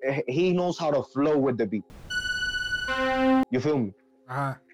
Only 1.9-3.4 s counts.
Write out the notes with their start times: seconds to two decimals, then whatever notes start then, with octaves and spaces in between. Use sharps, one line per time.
2.10 F#6
2.88 C4